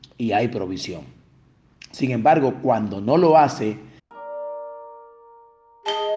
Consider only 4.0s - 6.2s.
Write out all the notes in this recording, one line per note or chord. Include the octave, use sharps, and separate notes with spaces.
A#4 D5
G#4 D#5 A5 G7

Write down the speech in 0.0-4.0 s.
y hay provisión. Sin embargo, cuando no lo hace,